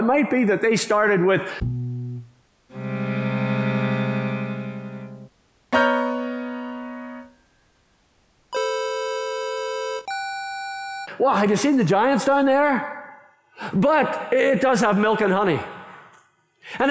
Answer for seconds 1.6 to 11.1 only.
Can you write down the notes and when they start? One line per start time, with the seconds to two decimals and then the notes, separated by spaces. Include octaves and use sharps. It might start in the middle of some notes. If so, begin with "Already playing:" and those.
1.61 B2
2.74 C3 G3 G#3
5.73 B3 C#5 D#5 A#5 F6 G6
8.53 A4 C5 B5
10.08 G5 F#6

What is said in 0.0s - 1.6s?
it might be that they started with,